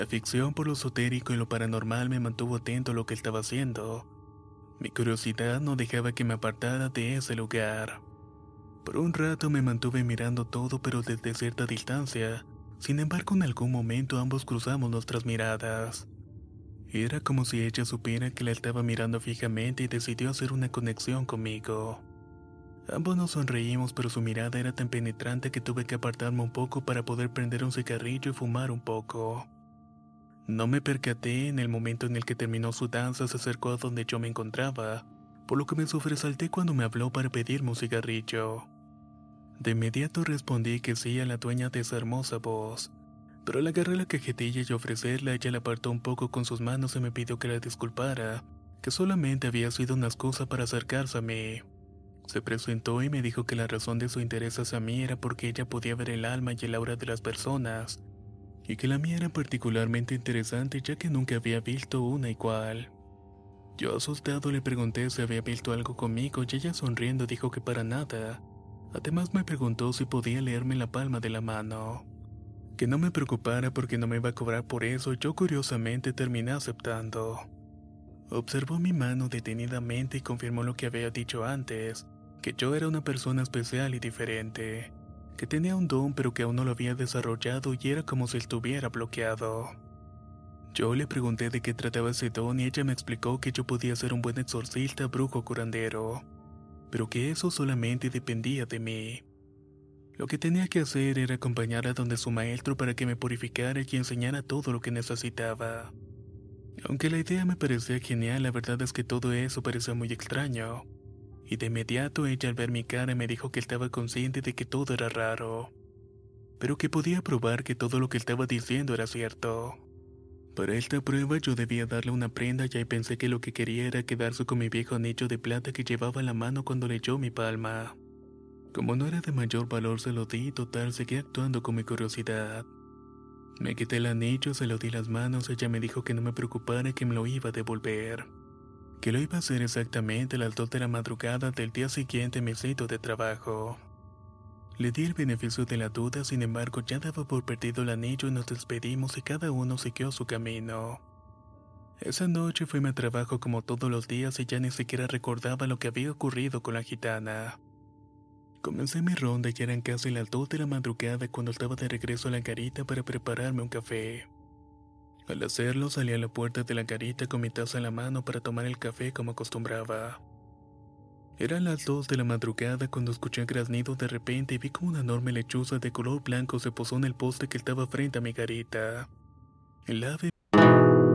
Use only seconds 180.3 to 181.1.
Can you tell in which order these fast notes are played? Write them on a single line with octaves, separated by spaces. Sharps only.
G#2 E3 B2